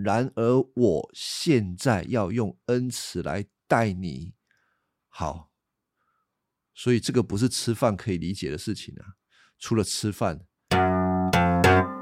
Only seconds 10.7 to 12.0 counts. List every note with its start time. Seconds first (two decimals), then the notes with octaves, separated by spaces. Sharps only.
10.71 F#2
11.33 F2
11.64 F#2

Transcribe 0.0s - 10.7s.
然而，我现在要用恩慈来待你。好。所以这个不是吃饭可以理解的事情啊！除了吃饭，